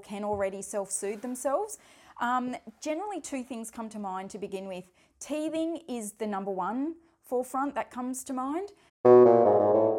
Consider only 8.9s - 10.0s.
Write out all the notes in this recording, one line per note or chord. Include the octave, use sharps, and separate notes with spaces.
B2
A#2
G#2
G#2
A2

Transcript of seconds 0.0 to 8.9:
can already self soothe themselves, um, generally two things come to mind to begin with. Teething is the number one forefront that comes to mind,